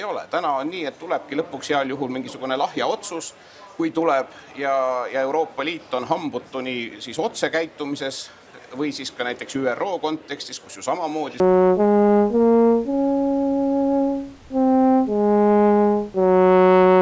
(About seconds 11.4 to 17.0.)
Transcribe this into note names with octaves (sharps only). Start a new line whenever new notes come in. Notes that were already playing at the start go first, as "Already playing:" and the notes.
Already playing: F#3
G#3
A#3
C#4
C4
G#3
F#3